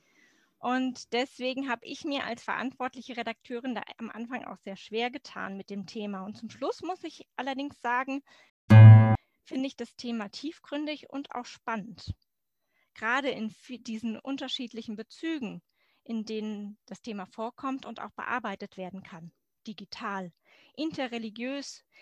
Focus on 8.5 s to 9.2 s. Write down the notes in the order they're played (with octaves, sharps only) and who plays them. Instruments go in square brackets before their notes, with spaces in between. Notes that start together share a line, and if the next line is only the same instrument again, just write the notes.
[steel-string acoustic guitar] A2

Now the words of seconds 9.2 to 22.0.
finde ich das Thema tiefgründig und auch spannend. Gerade in diesen unterschiedlichen Bezügen, in denen das Thema vorkommt und auch bearbeitet werden kann. Digital, interreligiös,